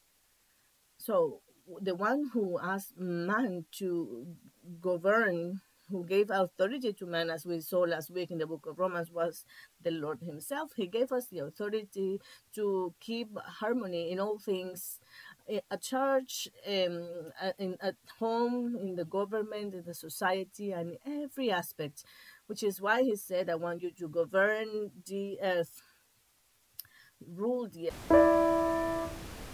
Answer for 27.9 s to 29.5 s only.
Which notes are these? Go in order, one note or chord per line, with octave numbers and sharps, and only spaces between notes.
E4 D5